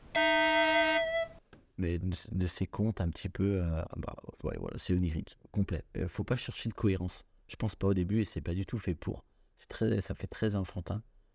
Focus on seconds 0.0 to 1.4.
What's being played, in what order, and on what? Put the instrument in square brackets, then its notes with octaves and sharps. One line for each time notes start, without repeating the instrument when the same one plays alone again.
[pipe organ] D#4 [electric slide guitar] E5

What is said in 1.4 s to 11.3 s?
mais de, ces contes un petit peu. euh, bah, c'est onirique, complet. Euh, faut pas chercher de cohérence. Je pense pas au début et c'est pas du tout fait pour. C'est très, ça fait très enfantin.